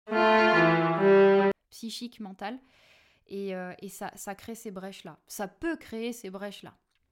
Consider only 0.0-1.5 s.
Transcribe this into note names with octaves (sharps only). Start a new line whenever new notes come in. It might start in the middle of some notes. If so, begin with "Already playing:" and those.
A3 F4
E3
G3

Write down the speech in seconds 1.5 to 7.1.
psychique, mentale. Et, et ça, ça crée ces brèches-là. Ça peut créer ces brèches-là.